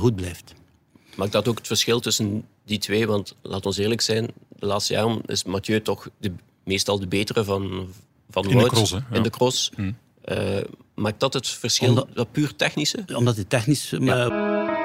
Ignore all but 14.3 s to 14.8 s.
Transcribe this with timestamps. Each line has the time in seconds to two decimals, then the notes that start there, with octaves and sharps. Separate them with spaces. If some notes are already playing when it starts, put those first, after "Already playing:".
Already playing: G#3 E4
14.69 D#4